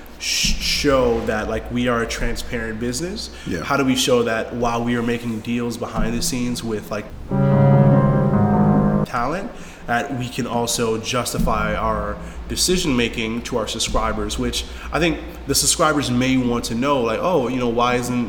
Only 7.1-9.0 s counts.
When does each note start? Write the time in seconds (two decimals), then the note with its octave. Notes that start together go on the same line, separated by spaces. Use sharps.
7.31 C#3 G3
7.52 G#2
7.72 G#1
7.92 C4
8.13 G3
8.33 G#2
8.53 G#1
8.73 C4